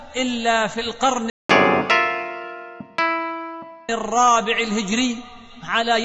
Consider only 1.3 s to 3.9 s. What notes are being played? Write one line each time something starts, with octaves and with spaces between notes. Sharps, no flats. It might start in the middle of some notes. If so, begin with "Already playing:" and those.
G1 F#2 C3 G#4 C#5 D5
F4 A#4 E5
E4